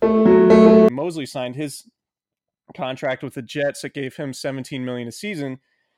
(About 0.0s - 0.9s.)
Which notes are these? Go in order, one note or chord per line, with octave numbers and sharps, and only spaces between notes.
A3
F#3
A3
A3